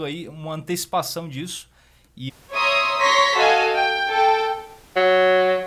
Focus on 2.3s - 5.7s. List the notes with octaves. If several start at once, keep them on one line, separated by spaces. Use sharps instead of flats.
C#5 E5 A#5 C6 D#6
C#5 A#5 C6 C#6 A#6 B6
F#4 A4 D#5 F5 G#5
G5
A4 G5
F#3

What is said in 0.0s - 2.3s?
aí uma antecipação disso e